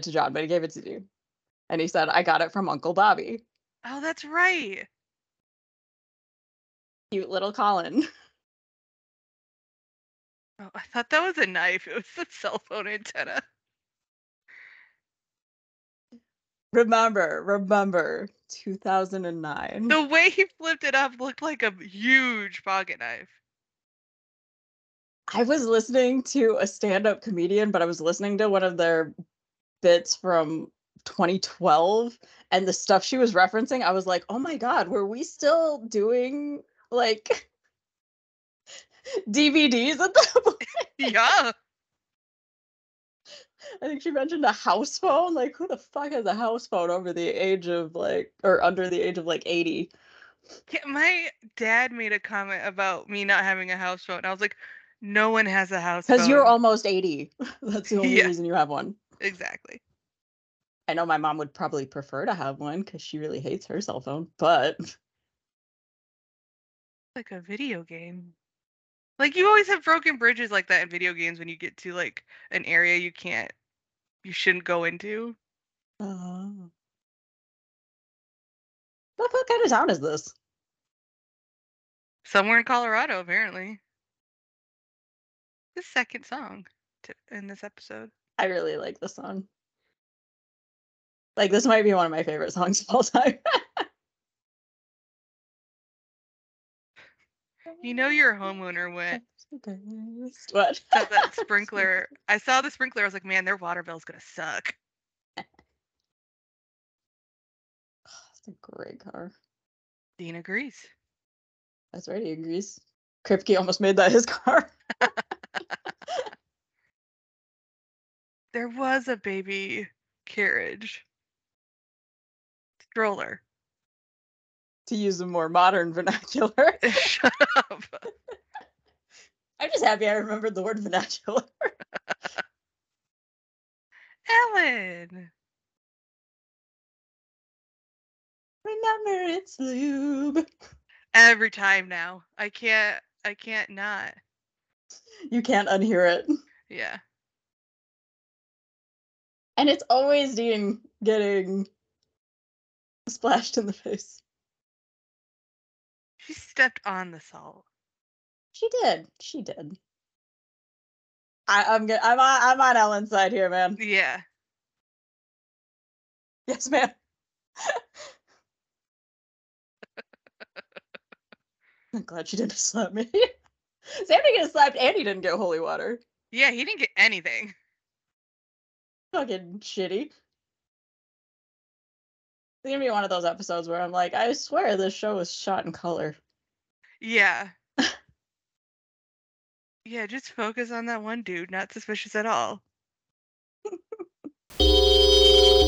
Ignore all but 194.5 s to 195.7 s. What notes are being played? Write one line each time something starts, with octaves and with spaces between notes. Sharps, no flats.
B1 D#4 G4 G#4 C5 F#5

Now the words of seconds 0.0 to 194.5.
to John, but he gave it to Dean. And he said, I got it from Uncle Bobby. Oh, that's right. Cute little Colin. Oh, I thought that was a knife. It was the cell phone antenna. Remember, remember, 2009. The way he flipped it up looked like a huge pocket knife. I was listening to a stand up comedian, but I was listening to one of their bits from 2012 and the stuff she was referencing. I was like, oh my God, were we still doing like DVDs at that point? Yeah. I think she mentioned a house phone. Like, who the fuck has a house phone over the age of like, or under the age of like 80? Yeah, My dad made a comment about me not having a house phone. I was like, no one has a house phone. Because you're almost 80. That's the only Yeah. reason you have one. exactly. I know my mom would probably prefer to have one because she really hates her cell phone, but Like a video game. Like you always have broken bridges like that in video games when you get to like an area you can't you shouldn't go into. Uh-huh. what, what kind of town is this? Somewhere in Colorado, apparently. The second song to, in this episode. I really like this song. Like this might be one of my favorite songs of all time. You know you're a homeowner when What? So that sprinkler. I saw the sprinkler. I was like, man, their water bill's gonna suck. That's a great car. Dean agrees. That's right, he agrees. Kripke almost made that his car. There was a baby carriage. Stroller. To use a more modern vernacular. Shut up. I'm just happy I remembered the word vernacular. Ellen. Remember it's lube. Every time now. I can't I can't not. You can't unhear it. Yeah. And it's always Dean getting splashed in the face. She stepped on the salt. She did. She did. I, I'm good. I'm on. I'm on Ellen's side here, man. Yeah. Yes, ma'am. I'm glad she didn't slap me. Sam didn't get slapped, and he didn't get holy water. Yeah, he didn't get anything. Fucking shitty. It's gonna be one of those episodes where I'm like, I swear this show was shot in color. Yeah. yeah, just focus on that one dude, not suspicious at all.